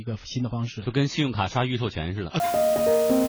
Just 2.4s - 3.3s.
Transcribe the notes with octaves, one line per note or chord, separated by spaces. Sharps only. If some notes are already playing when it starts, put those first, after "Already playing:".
Already playing: F5
D#5
D#5
A#4
C4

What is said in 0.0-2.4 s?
一个新的方式，就跟信用卡刷预售钱似的啊。